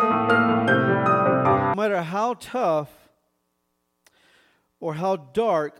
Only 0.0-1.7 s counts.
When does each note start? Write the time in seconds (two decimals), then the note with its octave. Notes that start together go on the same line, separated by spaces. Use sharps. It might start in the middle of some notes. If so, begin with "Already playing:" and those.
Already playing: A3 A#3 D#6
0.10 A2
0.29 A#3 F6
0.49 A2
0.68 C3 G6
0.88 G3
1.06 G3 D#6
1.25 C3
1.45 G2 D6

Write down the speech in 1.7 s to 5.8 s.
matter how tough or how dark